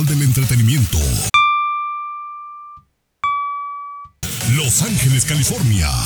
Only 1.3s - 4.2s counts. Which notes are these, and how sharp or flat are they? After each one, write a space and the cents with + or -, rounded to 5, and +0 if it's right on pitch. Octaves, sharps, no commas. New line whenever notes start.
D6 +10
D6 -40